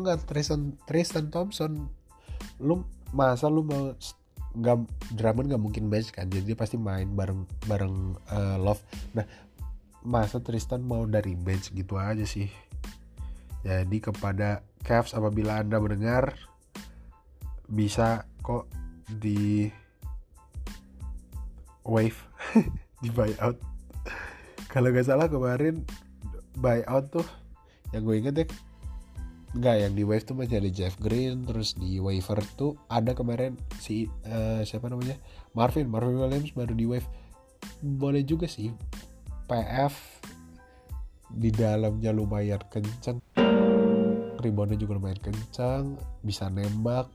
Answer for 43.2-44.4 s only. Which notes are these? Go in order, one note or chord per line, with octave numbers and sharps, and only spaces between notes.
A2 G3 A#3